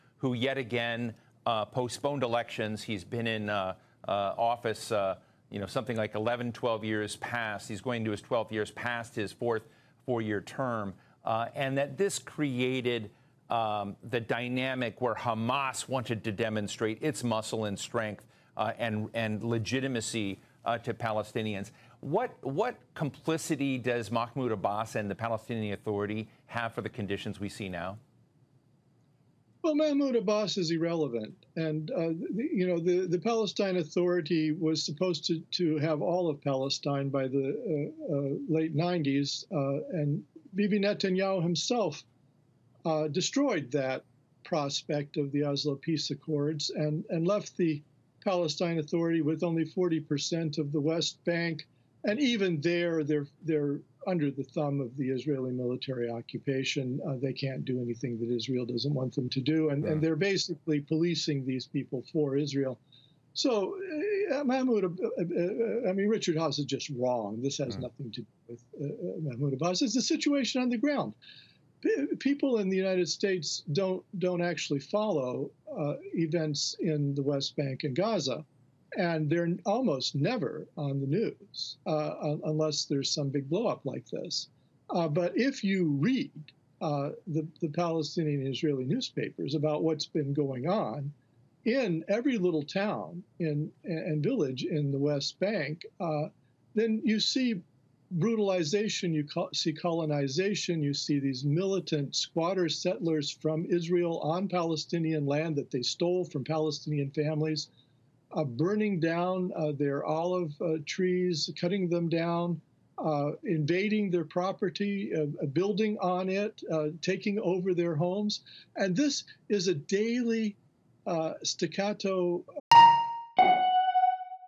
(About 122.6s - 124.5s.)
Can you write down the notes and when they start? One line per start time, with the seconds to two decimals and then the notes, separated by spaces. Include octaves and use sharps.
122.71 A#5
123.39 F#5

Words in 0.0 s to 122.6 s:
who yet again uh, postponed elections. He's been in uh, uh, office, uh, you know, something like 11, 12 years past. He's going to his 12 years past his fourth four-year term, uh, and that this created um, the dynamic where Hamas wanted to demonstrate its muscle and strength and and legitimacy to Palestinians. What what complicity does Mahmoud Abbas and the Palestinian Authority have for the conditions we see now? Well, Mahmoud Abbas is irrelevant, and uh, the, you know the, the Palestine Authority was supposed to, to have all of Palestine by the uh, uh, late 90s, uh, and Bibi Netanyahu himself uh, destroyed that prospect of the Oslo peace accords and and left the Palestine Authority with only 40% of the West Bank, and even there, they're they're under the thumb of the Israeli military occupation. Uh, they can't do anything that Israel doesn't want them to do, and, and they're basically policing these people for Israel. So, uh, Mahmoud, uh, uh, I mean, Richard Haass is just wrong. This has nothing to do with uh, uh, Mahmoud Abbas. It's the situation on the ground. P- people in the United States don't don't actually follow events in the West Bank and Gaza and they're almost never on the news uh, unless there's some big blowup like this. Uh, but if you read uh, the, the Palestinian Israeli newspapers about what's been going on in every little town in, and village in the West Bank, uh, then you see brutalization, you see colonization, you see these militant squatter settlers from Israel on Palestinian land that they stole from Palestinian families burning down uh, their olive uh, trees, cutting them down, uh, invading their property, uh, building on it, taking over their homes. And this is a daily staccato